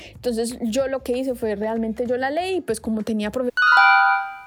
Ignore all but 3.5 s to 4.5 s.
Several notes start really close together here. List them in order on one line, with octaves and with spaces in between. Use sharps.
F#6 D#6 F6 B5 G5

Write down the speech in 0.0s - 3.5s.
Entonces yo lo que hice fue realmente yo la leí, pues como tenía